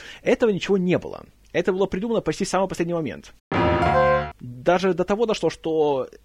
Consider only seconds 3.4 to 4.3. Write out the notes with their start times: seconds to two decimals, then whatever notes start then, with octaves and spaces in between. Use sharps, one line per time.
3.52 E1 A1 F2
3.82 D2 F5
3.94 C5